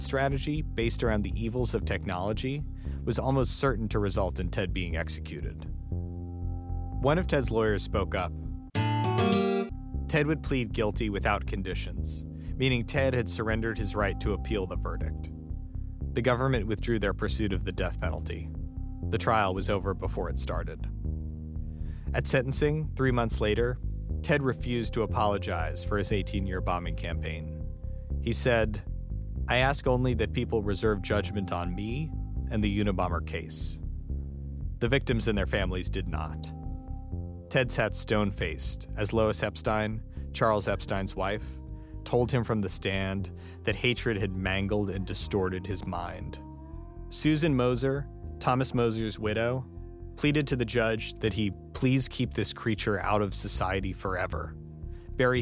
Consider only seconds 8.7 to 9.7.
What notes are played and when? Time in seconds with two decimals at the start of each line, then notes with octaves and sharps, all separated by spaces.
8.75 A2 D4
9.04 F#4
9.18 G3 A#3
9.32 G4